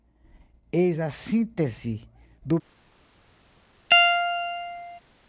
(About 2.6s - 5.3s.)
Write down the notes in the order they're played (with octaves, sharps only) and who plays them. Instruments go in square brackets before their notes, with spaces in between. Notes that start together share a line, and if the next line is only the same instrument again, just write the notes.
[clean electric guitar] F5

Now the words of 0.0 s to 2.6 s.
Eis a síntese do